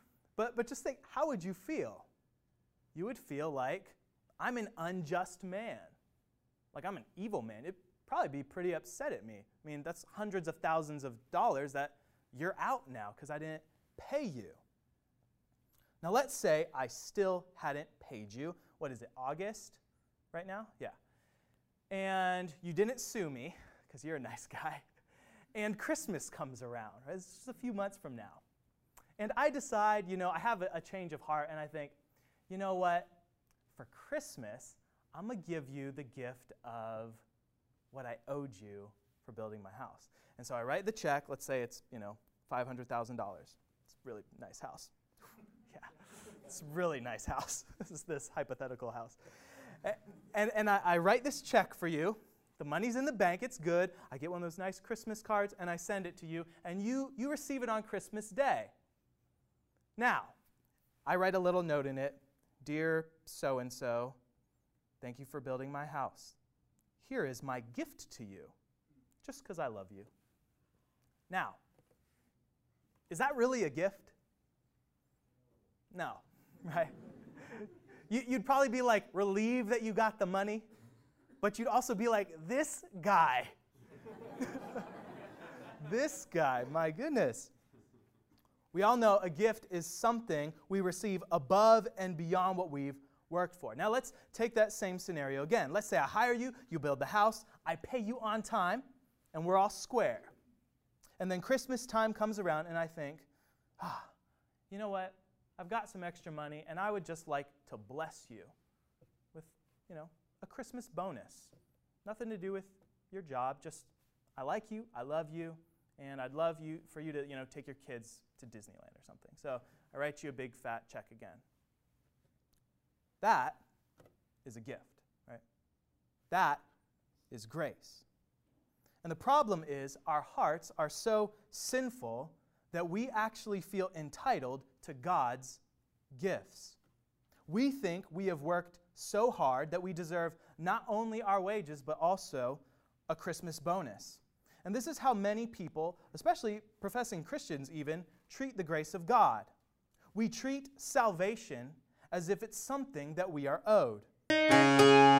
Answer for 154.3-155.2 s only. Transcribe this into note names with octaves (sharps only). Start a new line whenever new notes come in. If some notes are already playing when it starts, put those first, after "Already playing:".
Already playing: D#4
C#3 G#4
G#4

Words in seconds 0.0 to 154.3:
But, but just think, how would you feel? You would feel like I'm an unjust man, like I'm an evil man. It'd probably be pretty upset at me. I mean, that's hundreds of thousands of dollars that you're out now because I didn't pay you. Now, let's say I still hadn't paid you. What is it, August? right now? Yeah. And you didn't sue me, because you're a nice guy. And Christmas comes around, right? It's just a few months from now. And I decide, you know, I have a, a change of heart, and I think, you know what? For Christmas, I'm going to give you the gift of what I owed you for building my house. And so I write the check. Let's say it's, you know, $500,000. It's a really nice house. yeah, it's a really nice house. this is this hypothetical house and, and I, I write this check for you. The money's in the bank, it's good. I get one of those nice Christmas cards and I send it to you, and you, you receive it on Christmas Day. Now, I write a little note in it Dear so and so, thank you for building my house. Here is my gift to you, just because I love you. Now, is that really a gift? No, right? You'd probably be like relieved that you got the money, but you'd also be like, this guy. this guy, my goodness. We all know a gift is something we receive above and beyond what we've worked for. Now let's take that same scenario again. Let's say I hire you, you build the house, I pay you on time, and we're all square. And then Christmas time comes around, and I think, ah, you know what? I've got some extra money, and I would just like to bless you with, you know, a Christmas bonus. Nothing to do with your job, just I like you, I love you, and I'd love you for you to, you know, take your kids to Disneyland or something. So I write you a big fat check again. That is a gift, right? That is grace. And the problem is, our hearts are so sinful that we actually feel entitled to God's gifts. We think we have worked so hard that we deserve not only our wages, but also a Christmas bonus. And this is how many people, especially professing Christians even, treat the grace of God. We treat salvation as if it's something that we are owed.